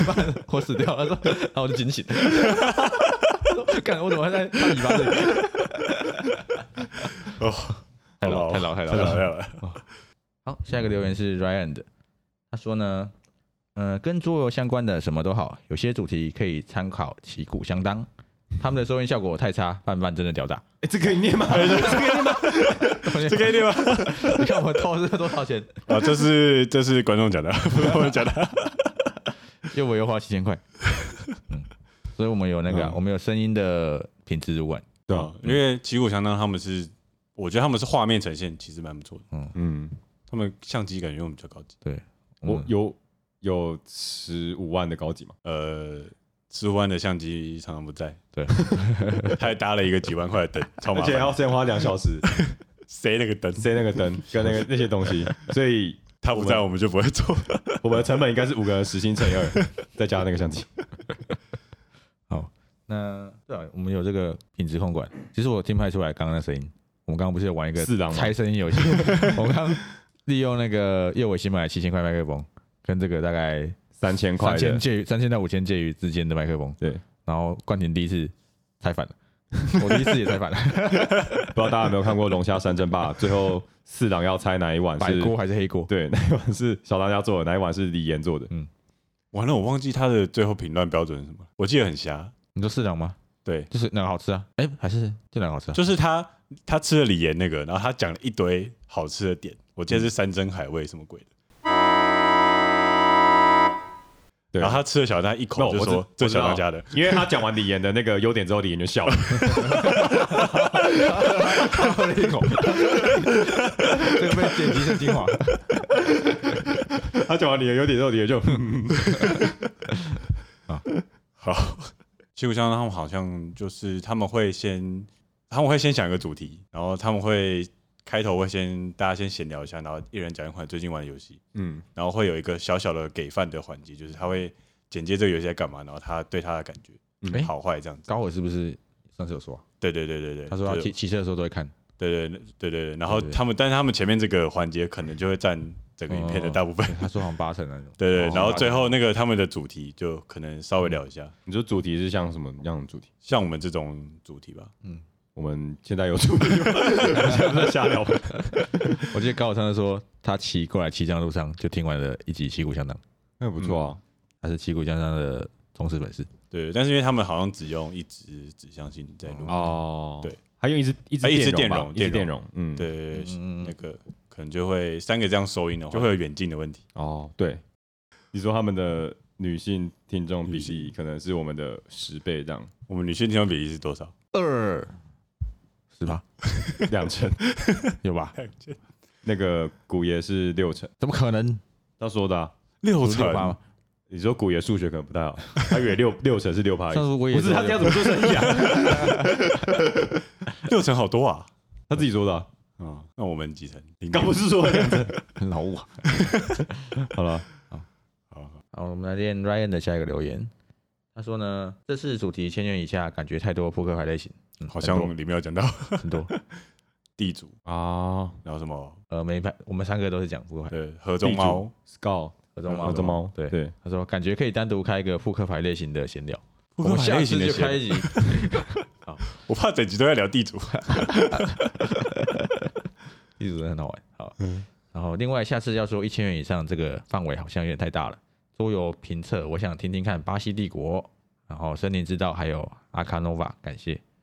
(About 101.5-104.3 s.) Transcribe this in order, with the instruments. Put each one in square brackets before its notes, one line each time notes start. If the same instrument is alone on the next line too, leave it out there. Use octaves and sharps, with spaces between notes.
[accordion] F#2 D#4 E4 B5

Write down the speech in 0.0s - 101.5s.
我死掉了，然后我就惊醒，干我怎么还在他尾巴这里？哦，太老太老太老。太老了。好，下一个留言是 Ryan 的，他说呢，呃，跟桌游相关的什么都好，有些主题可以参考旗鼓相当。他们的收音效果太差，半半真的屌打。哎，这可以念吗？这可以念吗？这可以念吗你看我投是多少钱？啊，这是这是观众讲的，不是我们讲的。又我又花七千块。嗯，所以我们有那个我们有声音的品质主管。对啊，因为旗鼓相当，他们是，我觉得他们是画面呈现其实蛮不错的，嗯嗯，他们相机感觉用得比较高级。对，嗯我有有十五万的高级嘛？呃，十五万的相机常常不在，对，他还搭了一个几万块的灯，超麻而且要烦，先花两小时。塞那个灯，塞那个灯跟那个 那些东西，所以他不在我们就不会做。我们的成本应该是五个人时薪乘以二，再加那个相机。好，那对啊，我们有这个品质控管。其实我听拍出来刚刚的声音，我们刚刚不是有玩一个四郎吗？猜声音游戏？我们刚刚利用那个叶伟新买七千块麦克风，跟这个大概三千块三千，介于三千到五千介于之间的麦克风，对，然后冠廷第一次猜反了，我第一次也猜反了，不知道大家有没有看过《龙虾三争霸》？最后四郎要猜哪一碗白是锅还是黑锅？对，哪一碗是小当家做的，哪一碗是李岩做的？嗯完了，我忘记他的最后评断标准是什么，我记得很瞎。你说四郎吗？对，就是哪个好吃啊？哎，还是这两个好吃啊？就是他他吃了李岩那个，然后他讲了一堆好吃的点，我记得是山珍海味什么鬼的。